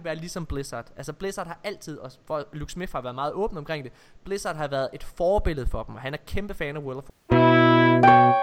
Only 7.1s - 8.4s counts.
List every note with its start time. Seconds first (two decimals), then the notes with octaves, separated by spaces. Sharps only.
7.32 B2 E4
8.03 C#5 G5